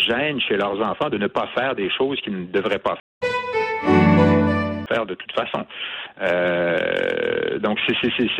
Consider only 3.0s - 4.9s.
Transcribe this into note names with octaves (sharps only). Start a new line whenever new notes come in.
B4
A4
F#2 E3 A3 D4 F#4
B4
D5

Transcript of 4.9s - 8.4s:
faire de toute façon. donc c'est